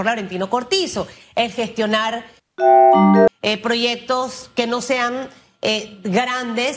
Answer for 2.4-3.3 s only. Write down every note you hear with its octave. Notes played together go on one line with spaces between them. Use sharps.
F#4 E5 G5
G3 D4 A#5
G4 A#4 E5